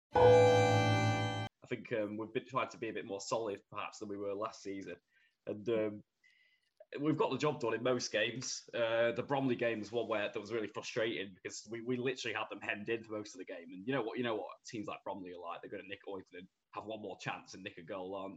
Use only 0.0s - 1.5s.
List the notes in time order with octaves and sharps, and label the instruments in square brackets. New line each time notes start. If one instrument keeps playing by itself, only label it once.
[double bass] A1 G#2 [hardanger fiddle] D4 G5 [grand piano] B4 [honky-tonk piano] E5 F5 G#5